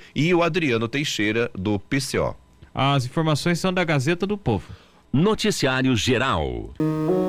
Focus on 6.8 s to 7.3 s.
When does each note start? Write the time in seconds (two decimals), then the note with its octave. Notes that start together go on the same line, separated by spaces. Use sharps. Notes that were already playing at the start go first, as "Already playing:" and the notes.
Already playing: D#3
7.09 F#3